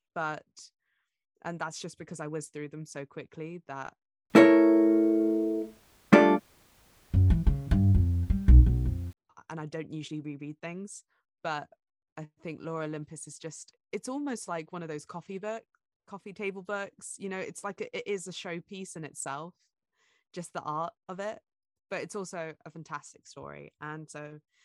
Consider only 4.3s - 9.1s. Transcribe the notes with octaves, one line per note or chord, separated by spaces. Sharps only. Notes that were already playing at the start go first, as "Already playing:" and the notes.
A3 E4 A#4 C#5
G3 A3 D4 F4 A4 D5
F#2
E3
C#3
G2
F2
G3
B1
B1
F2